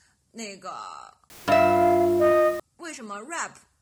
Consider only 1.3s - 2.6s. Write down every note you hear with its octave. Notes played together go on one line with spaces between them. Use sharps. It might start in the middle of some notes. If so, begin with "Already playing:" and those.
G2 F4 E5 F5
D#5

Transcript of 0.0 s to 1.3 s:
那个